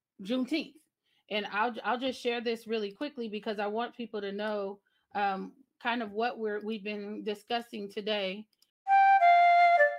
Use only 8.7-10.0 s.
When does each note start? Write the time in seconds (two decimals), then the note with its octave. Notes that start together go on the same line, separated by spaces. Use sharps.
8.88 G5
9.20 F5
9.79 D5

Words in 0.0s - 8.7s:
Juneteenth. And I'll I'll just share this really quickly because I want people to know um, kind of what we're we've been discussing today.